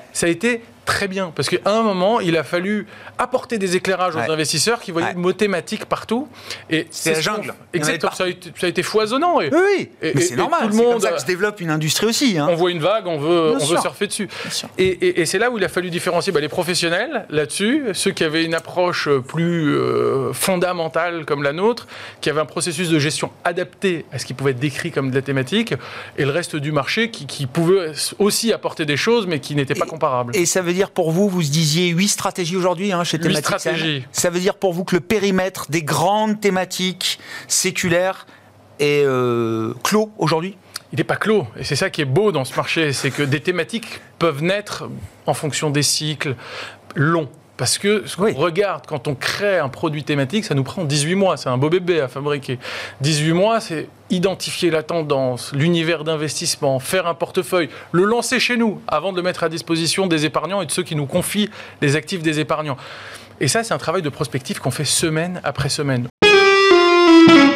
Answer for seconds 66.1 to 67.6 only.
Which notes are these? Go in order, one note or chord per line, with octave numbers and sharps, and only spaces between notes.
G#4
G4
F4
E4
E4
C#4